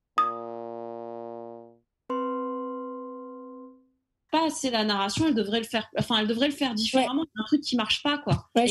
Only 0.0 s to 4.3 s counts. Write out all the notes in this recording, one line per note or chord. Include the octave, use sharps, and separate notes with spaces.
A#2 D#6
C4 B4 C6